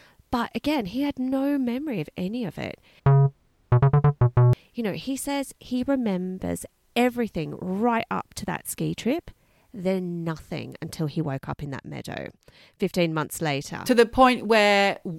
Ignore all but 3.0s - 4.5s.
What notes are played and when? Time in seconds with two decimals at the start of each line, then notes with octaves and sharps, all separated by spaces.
3.06 C#3
3.72 B2
3.82 C#3
3.93 D3
4.04 D3
4.21 B2
4.37 B2